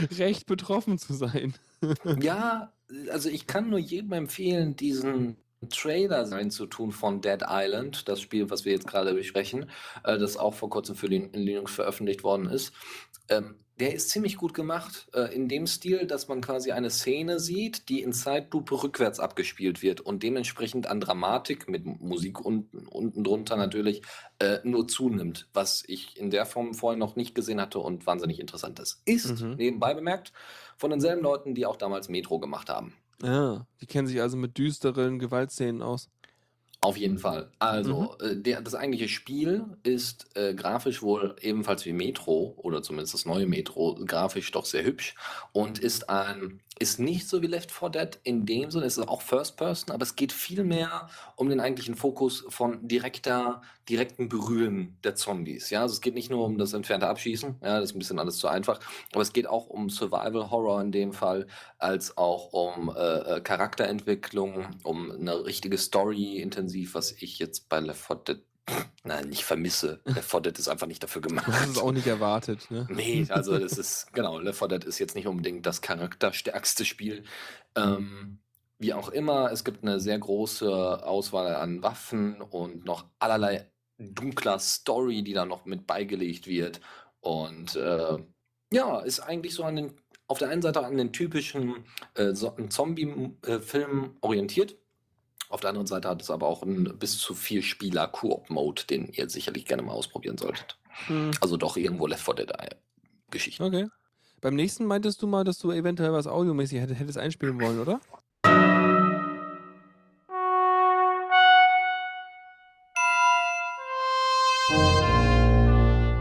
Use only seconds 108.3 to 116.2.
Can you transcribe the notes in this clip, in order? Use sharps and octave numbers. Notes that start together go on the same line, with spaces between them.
E3 F#3 D4 D#5 E5
F#4
F#5
F5 B5 E7
C5
F1 D#3
A#1 F4
D4